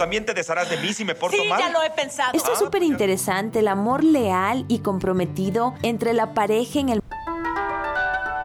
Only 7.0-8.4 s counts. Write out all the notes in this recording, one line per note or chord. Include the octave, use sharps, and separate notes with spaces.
A5
E4
A#4
G4
D5
A5
F#5
F#5
A4